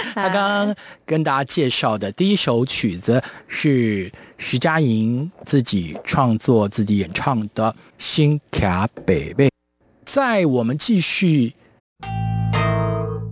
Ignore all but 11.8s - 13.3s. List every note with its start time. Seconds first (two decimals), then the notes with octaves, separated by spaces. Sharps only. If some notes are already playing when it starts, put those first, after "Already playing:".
12.03 A1 G4
12.53 A2 D#3 E4 D#5 A#5 C6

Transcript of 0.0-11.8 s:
他刚刚跟大家介绍的第一首曲子是徐佳莹自己创作、自己演唱的《新卡北贝》。在我们继续